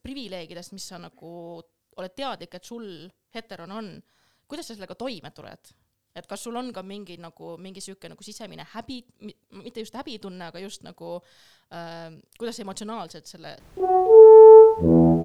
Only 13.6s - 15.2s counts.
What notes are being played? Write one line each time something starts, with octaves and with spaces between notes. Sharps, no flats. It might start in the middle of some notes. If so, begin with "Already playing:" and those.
F#4
A4
E2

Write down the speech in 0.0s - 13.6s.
privileegidest, mis sa nagu oled teadlik, et sul heterona on. kuidas sa sellega toime tuled? Et kas sul on ka mingi nagu mingi sihuke nagu sisemine häbi, mitte just häbitunne, aga just nagu äh, kuidas emotsionaalselt selle,